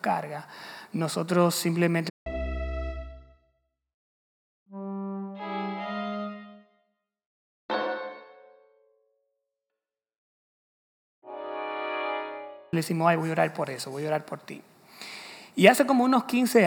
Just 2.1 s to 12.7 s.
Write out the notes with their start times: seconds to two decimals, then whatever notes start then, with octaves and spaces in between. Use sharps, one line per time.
2.26 C2 E5
4.69 G3
5.36 G3 E4 G#4
5.79 G#3 D#5 F5
7.70 A4 C5 C#5 F#5
11.24 B2 C#4 D#4 F#4 G#4 D5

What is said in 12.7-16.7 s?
le decimos, ay, voy a orar por eso, voy a orar por ti. Y hace como unos 15